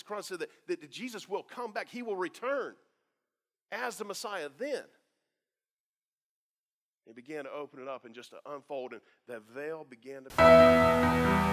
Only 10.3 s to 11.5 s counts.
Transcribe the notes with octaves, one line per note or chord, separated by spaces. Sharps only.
E2 E5
E2
B2
E2
G3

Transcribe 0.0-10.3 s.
The Quran says that, that Jesus will come back, he will return as the Messiah then. He began to open it up and just to unfold, and the veil began to